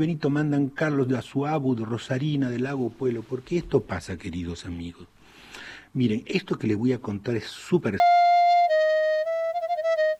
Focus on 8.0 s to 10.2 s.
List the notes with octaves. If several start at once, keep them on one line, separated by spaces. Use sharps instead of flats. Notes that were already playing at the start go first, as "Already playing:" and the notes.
Already playing: F5
D#5
E5
F5
E5
F5
D#5
E5
D#5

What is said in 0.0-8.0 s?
Benito, mandan Carlos de Azuabu, de Rosarina, del Lago Pueblo, porque esto pasa, queridos amigos. Miren, esto que les voy a contar es súper